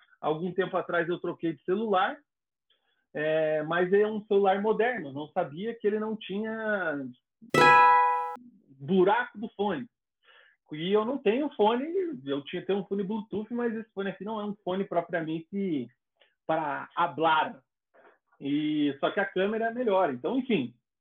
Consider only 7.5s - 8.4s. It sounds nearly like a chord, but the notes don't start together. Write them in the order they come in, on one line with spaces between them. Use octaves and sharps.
E5 B4 G#5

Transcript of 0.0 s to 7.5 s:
algum tempo atrás eu troquei de celular, é, mas é um celular moderno, não sabia que ele não tinha